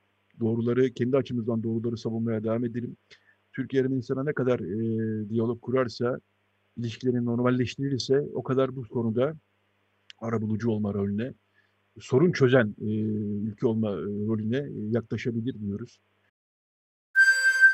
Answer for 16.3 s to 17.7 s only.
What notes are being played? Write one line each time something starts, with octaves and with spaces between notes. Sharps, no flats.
G6